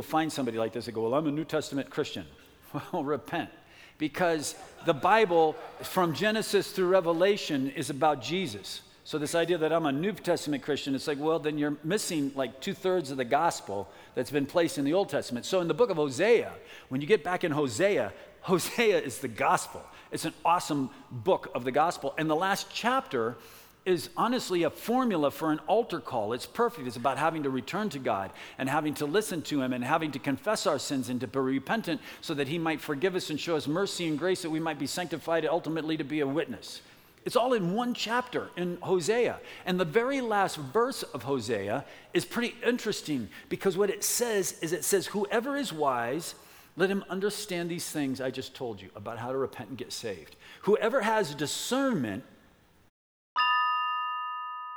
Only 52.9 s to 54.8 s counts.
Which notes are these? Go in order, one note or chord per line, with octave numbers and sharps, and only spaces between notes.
B5 D#6 A6 F7